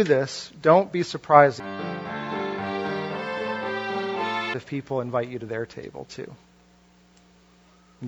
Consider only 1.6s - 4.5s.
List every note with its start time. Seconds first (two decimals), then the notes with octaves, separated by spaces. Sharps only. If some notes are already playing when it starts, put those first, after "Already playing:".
Already playing: G2 G4
1.79 D3 F3
2.05 D2 F4 A4
2.31 D3 G3
2.58 G2 G4 A#4
2.84 D#3 G3
3.10 A1 A4 C5
3.37 A2 A3
3.62 A2 G4
3.90 G3 A#3
4.15 A2 F4 A4